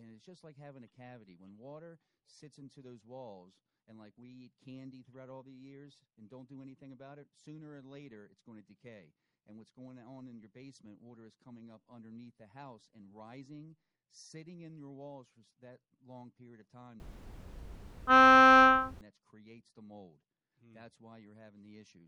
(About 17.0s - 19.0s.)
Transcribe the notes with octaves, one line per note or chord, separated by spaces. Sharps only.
C4